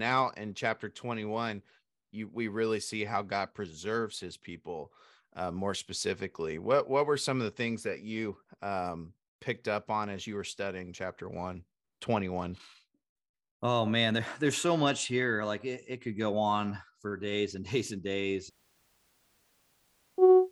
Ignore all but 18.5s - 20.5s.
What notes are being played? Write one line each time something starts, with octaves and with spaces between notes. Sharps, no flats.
F#4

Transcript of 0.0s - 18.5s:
Now in chapter 21, you we really see how God preserves his people uh, more specifically. What what were some of the things that you um, picked up on as you were studying chapter 1 21? Oh man, there, there's so much here. Like it, it could go on for days and days and days.